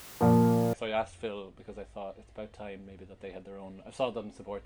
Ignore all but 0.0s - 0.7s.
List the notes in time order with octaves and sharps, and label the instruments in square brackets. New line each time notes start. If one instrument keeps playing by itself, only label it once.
[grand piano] A#2 F3 A#3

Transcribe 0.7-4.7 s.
so I asked Phil because I thought it's about time maybe that they had their own. I saw them support